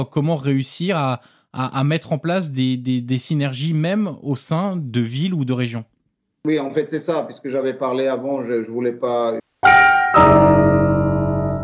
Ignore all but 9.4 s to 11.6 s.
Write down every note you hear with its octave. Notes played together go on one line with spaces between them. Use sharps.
F#5 G5 F6 A#6 D7
F#1 G#2 D5 A#5 D#6 E6